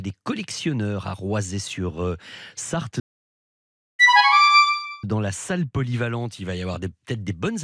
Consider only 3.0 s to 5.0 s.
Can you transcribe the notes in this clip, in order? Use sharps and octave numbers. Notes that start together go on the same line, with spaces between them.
B6
B5
G#5
C#6
D6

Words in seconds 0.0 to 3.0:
et des collectionneurs à Roisey-sur-Sarthe